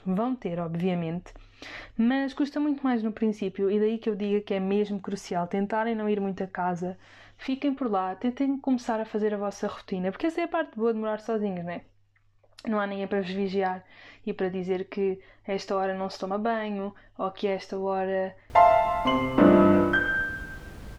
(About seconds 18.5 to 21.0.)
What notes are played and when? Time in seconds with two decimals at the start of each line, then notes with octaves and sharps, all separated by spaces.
18.55 E5 F5 A5 C6
19.05 C3 C6 C7 F#7
19.38 G2 E3 F3 A3 D4 D#4
19.93 G6